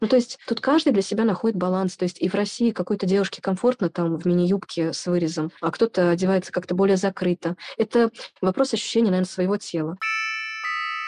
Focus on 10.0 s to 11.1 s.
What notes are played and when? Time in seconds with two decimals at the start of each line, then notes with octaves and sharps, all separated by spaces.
10.02 E6 A6 C#7 D7 E7
10.64 D#6 B6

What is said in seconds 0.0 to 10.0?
Ну, то есть тут каждый для себя находит баланс. То есть и в России какой-то девушке комфортно там в мини-юбке с вырезом, а кто-то одевается как-то более закрыто. Это вопрос ощущения, наверное, своего тела.